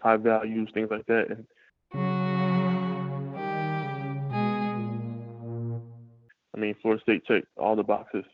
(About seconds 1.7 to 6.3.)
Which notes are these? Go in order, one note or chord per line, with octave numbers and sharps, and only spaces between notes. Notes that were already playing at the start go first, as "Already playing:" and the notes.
C#3 F#3 F#4
D#3 G3 G4
C#3
B2 G#3 G#4
A#2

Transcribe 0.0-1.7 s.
high values, things like that. And